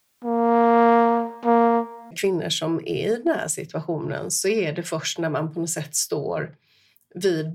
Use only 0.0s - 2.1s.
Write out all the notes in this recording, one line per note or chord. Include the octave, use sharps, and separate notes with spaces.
A#3
A#3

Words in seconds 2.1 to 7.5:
kvinnor som är i den här situationen så är det först när man på något sätt står vid